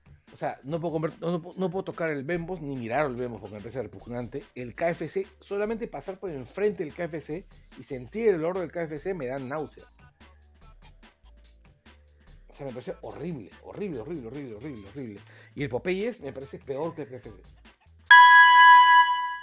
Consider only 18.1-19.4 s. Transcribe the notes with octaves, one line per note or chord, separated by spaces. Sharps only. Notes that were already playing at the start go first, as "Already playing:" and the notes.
B5 G#6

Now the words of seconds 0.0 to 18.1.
O sea, no puedo comer, no, no puedo- no puedo tocar el Bembos ni mirar el Bembos porque me parece repugnante. El KFC, solamente pasar por enfrente del KFC y sentir el olor del KFC me dan náuseas. O sea, me parece horrible, horrible, horrible, horrible, horrible, horrible. Y el Popeyes me parece peor que el KFC.